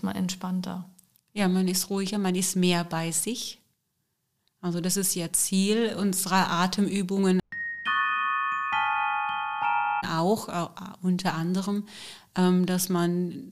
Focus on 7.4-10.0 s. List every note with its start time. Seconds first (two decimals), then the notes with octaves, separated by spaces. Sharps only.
7.52 A#6
7.85 C#6 D#6 F#6 A6 D#7 G7
8.52 D#7
8.72 G#5 A5 F6 B6 D#7 G7
9.29 G7
9.62 G#5 A#5 F6 D7 E7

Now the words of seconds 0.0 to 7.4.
man entspannter. Ja, man ist ruhiger, man ist mehr bei sich. Also das ist ja Ziel unserer Atemübungen